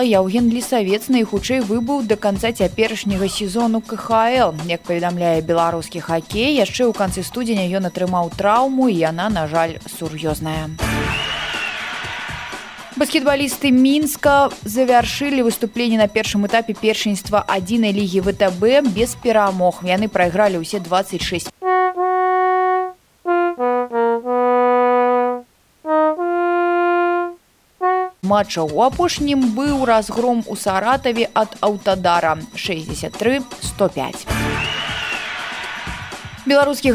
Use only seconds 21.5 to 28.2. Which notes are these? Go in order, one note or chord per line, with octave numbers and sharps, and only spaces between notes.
F#4
F#4
F4
B3
A#3
B3
D#4
F4
F#4